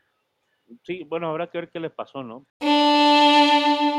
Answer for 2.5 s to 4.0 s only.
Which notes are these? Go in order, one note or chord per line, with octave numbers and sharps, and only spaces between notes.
D4